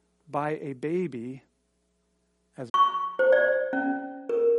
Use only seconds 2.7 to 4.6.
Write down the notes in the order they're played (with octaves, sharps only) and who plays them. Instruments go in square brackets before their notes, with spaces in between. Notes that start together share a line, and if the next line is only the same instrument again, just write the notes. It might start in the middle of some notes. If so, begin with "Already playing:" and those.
[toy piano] C#6
C5
D5
C#4
A#4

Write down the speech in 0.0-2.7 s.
by a baby as